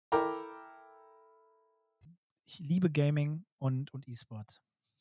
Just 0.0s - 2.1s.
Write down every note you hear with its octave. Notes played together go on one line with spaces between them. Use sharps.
E4 A4 A#4 G5 A#5 D6